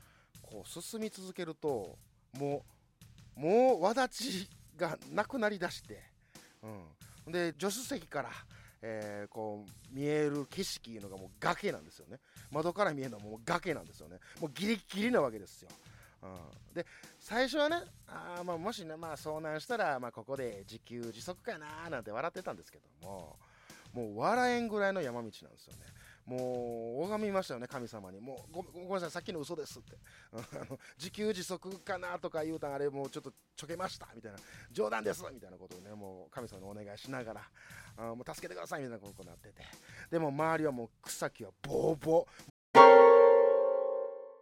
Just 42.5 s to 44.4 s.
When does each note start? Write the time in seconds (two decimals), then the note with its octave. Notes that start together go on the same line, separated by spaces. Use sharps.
42.75 C4 G4 A4 A#4 C5 C#5